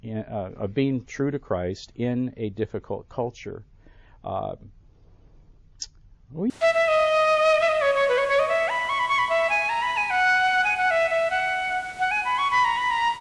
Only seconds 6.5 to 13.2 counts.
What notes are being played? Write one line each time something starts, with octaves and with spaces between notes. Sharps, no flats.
E5
E5
D#5
E5
D#5
C#5
C#5
B4
C#5
C#5
D#5
E5
B5
C#6
B5
C#6
B5
E5
G#5
A#5
B5
G#5
F#5
G#5
F#5
E5
E5
F#5
F#5
G#5
B5
C#6
B5
A#5
B5
A#5